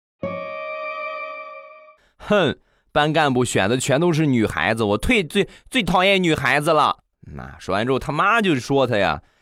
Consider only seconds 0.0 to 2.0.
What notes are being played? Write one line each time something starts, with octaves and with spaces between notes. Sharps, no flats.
C#5 D#5 D6